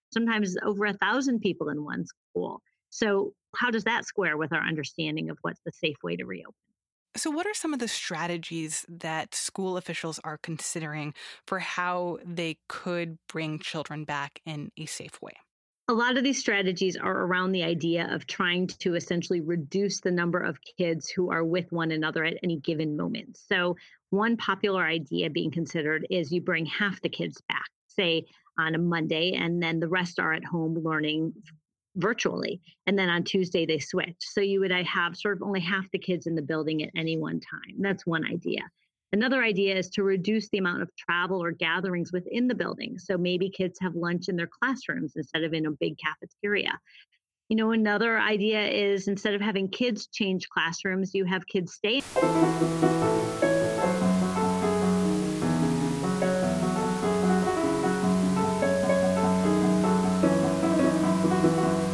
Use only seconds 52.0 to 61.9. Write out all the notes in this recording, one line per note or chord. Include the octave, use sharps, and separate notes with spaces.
C5
E3 A4
E4
E3 F#4
E3
E3 F#4
A2 A4
A2
E3 C#5
A2
A4
F#3 C5
F#2
F#3
A4
F#2
F#2 G#4
F#3
D#3
D#3
E2
C#3
C#3
F#3
F#3 C#5
E2
F#3
A4
F#3
F#2 G#4
F#3
F#4
F#3 F#4
E4
C#3
F#3 F#4
F#2
C#3
A4
F#2
F#2 C#5
F#2
C#5
F#2
A4
F#2
D#3 G#4
F#2
F#3 A4
F#2
E3 C#4
F#2
F#2 E4
D#4
C#4
E3 D#4
F#2 E4
E3
F#4
E3
F#4
F#2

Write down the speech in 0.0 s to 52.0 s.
sometimes over a thousand people in one school. So how does that square with our understanding of what's the safe way to reopen? So, what are some of the strategies that school officials are considering for how they could bring children back in a safe way? A lot of these strategies are around the idea of trying to essentially reduce the number of kids who are with one another at any given moment. So, one popular idea being considered is you bring half the kids back, say on a Monday, and then the rest are at home learning virtually. And then on Tuesday, they switch. So you would have sort of only half the kids in the building at any one time. That's one idea. Another idea is to reduce the amount of travel or gatherings within the building. So maybe kids have lunch in their classrooms instead of in a big cafeteria. You know, another idea is instead of having kids change classrooms, you have kids stay